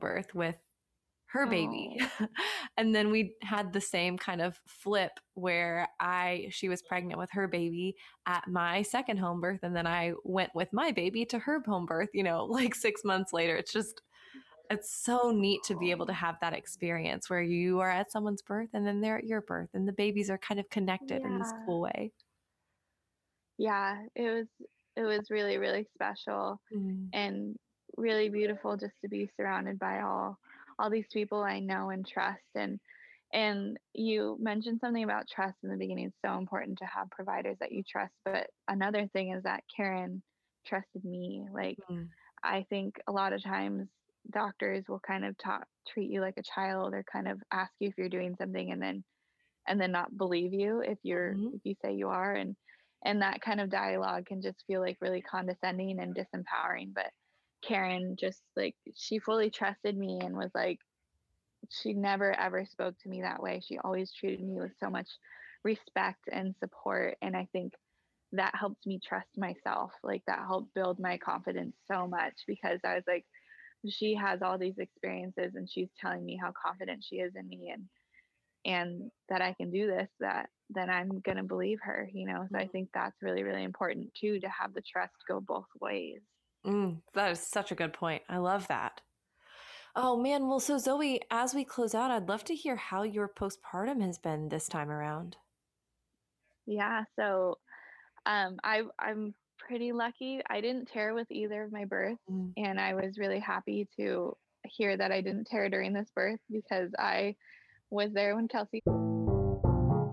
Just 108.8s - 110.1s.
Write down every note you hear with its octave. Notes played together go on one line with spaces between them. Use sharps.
A2 E3
E1 G2 G3
C2 G2 B2 F3
A2 C#3 F3 G#3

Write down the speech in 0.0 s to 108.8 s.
birth with her baby. Oh. and then we had the same kind of flip where I she was pregnant with her baby at my second home birth and then I went with my baby to her home birth, you know, like 6 months later. It's just it's so neat to be able to have that experience where you are at someone's birth and then they're at your birth and the babies are kind of connected yeah. in this cool way. Yeah, it was it was really really special mm. and really beautiful just to be surrounded by all all these people I know and trust and and you mentioned something about trust in the beginning. It's so important to have providers that you trust. But another thing is that Karen trusted me. Like, mm. I think a lot of times doctors will kind of talk treat you like a child or kind of ask you if you're doing something and then and then not believe you if you're mm-hmm. if you say you are and and that kind of dialogue can just feel like really condescending and disempowering but karen just like she fully trusted me and was like she never ever spoke to me that way. She always treated me with so much respect and support and i think that helped me trust myself. Like that helped build my confidence so much because i was like she has all these experiences and she's telling me how confident she is in me and and that I can do this that then I'm going to believe her you know? So I mm-hmm. think that's really really important too to have the trust go both ways mm, that is such a good point I love that oh man well so Zoe as we close out I'd love to hear how your postpartum has been this time around yeah so um I I'm pretty lucky. I didn't tear with either of my births, mm. and I was really happy to hear that I didn't tear during this birth because I was there when Kelsey